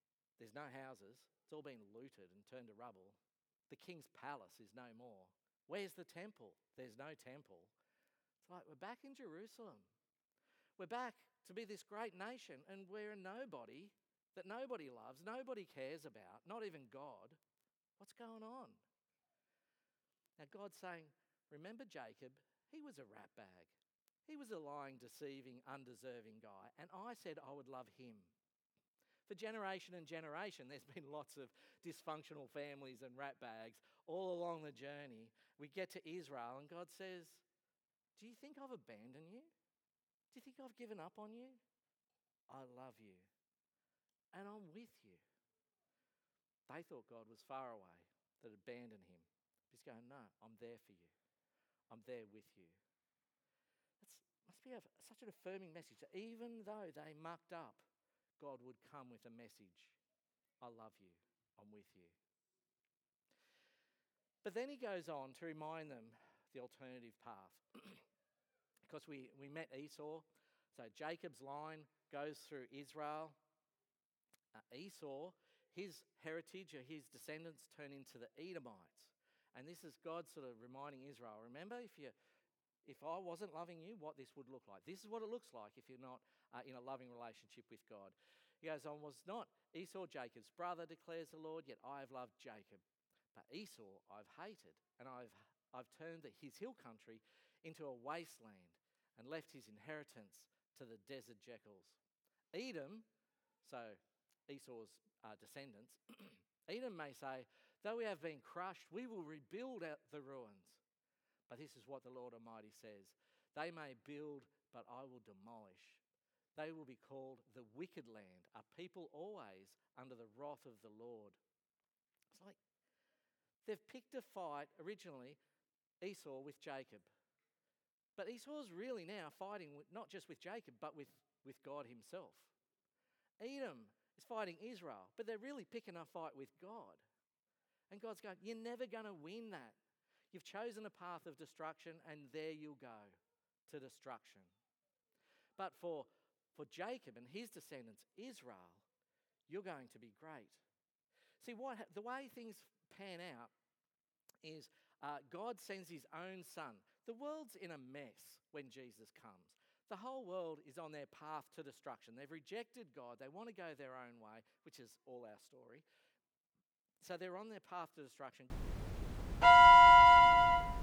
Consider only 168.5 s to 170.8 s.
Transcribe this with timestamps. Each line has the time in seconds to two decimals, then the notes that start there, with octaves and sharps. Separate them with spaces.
169.41 F5 B5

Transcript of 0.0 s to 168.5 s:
there's no houses. It's all been looted and turned to rubble. The king's palace is no more. Where's the temple? There's no temple. It's like we're back in Jerusalem. We're back to be this great nation and we're a nobody that nobody loves, nobody cares about, not even God. What's going on? Now, God's saying, Remember Jacob? He was a rat bag. He was a lying, deceiving, undeserving guy. And I said I would love him. For generation and generation, there's been lots of dysfunctional families and rat bags all along the journey. We get to Israel, and God says, Do you think I've abandoned you? Do you think I've given up on you? I love you, and I'm with you. They thought God was far away, that abandoned him. He's going, No, I'm there for you. I'm there with you. That must be a, such an affirming message that even though they mucked up, God would come with a message I love you, I'm with you. But then he goes on to remind them the alternative path. because we, we met Esau. So Jacob's line goes through Israel. Uh, Esau, his heritage or his descendants turn into the Edomites. And this is God sort of reminding Israel remember, if, you, if I wasn't loving you, what this would look like. This is what it looks like if you're not uh, in a loving relationship with God. He goes on, was not Esau Jacob's brother, declares the Lord, yet I have loved Jacob. But Esau I've hated, and I've, I've turned his hill country into a wasteland and left his inheritance to the desert jackals. Edom, so Esau's uh, descendants, Edom may say, Though we have been crushed, we will rebuild out the ruins. But this is what the Lord Almighty says They may build, but I will demolish. They will be called the wicked land, a people always under the wrath of the Lord. It's like they've picked a fight originally, Esau with Jacob. But Esau's really now fighting not just with Jacob, but with, with God himself. Edom is fighting Israel, but they're really picking a fight with God. And God's going, You're never going to win that. You've chosen a path of destruction, and there you'll go. to destruction. But for, for Jacob and his descendants, Israel, you're going to be great. See, what, the way things pan out is uh, God sends his own son. The world's in a mess when Jesus comes. The whole world is on their path to destruction. They've rejected God. They want to go their own way, which is all our story. So they're on their path to destruction.